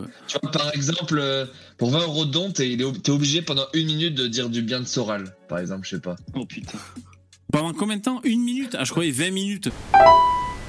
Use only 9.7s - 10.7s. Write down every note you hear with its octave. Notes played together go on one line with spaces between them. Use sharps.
G5
E5
B5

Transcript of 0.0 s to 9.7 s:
euh. Tu vois, par exemple, euh, pour 20 euros de don, t'es il est ob- t'es obligé pendant une minute de dire du bien de Soral, par exemple, je sais pas. Oh putain. Pendant combien de temps Une minute Ah, je croyais 20 minutes.